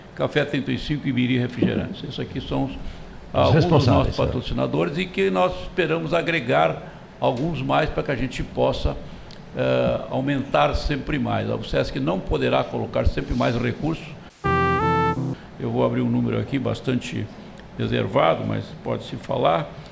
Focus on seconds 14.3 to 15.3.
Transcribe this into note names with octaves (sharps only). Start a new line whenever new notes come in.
F2 C3 E3 G4
F2 C3 E3 A4
C3 E3